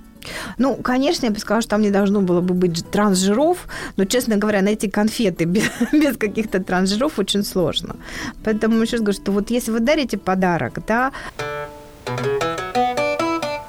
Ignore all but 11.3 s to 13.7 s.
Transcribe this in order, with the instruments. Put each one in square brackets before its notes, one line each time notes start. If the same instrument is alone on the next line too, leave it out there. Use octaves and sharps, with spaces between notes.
[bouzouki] D3
B2
B2
C#3
E3
F#3
B3
D4
E4
D4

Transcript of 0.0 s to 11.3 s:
Ну, конечно, я бы сказала, что там не должно было бы быть трансжиров, но, честно говоря, найти конфеты без, без каких-то трансжиров очень сложно. Поэтому еще раз говорю, что вот если вы дарите подарок, да,